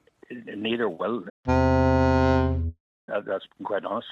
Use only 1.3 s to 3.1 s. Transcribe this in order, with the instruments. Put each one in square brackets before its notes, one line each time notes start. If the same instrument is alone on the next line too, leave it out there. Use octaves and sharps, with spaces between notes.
[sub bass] E2 [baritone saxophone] C3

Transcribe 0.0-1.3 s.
neither will.